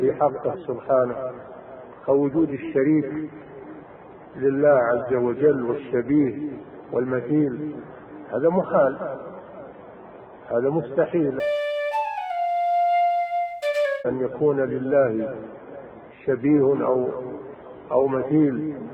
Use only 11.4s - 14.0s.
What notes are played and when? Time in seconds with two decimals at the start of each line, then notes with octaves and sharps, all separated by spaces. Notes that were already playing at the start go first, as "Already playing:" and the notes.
Already playing: D5
11.93 A5
12.05 G#5
12.18 F#5
12.30 F5
13.62 D5
13.74 D5
13.85 C#5